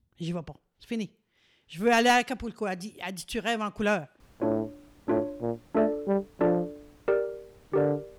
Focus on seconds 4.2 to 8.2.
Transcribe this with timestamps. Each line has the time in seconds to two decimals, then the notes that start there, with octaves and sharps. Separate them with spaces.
4.42 A2 D4 F4 C#5
5.08 A2 D4 F4 C#5
5.41 A#2
5.75 A3 D4 F4 A4 D5
6.07 G3
6.41 F3 D4 F4 A4 D5
7.08 G4 A#4 D5
7.73 D3 G4 A#4 D5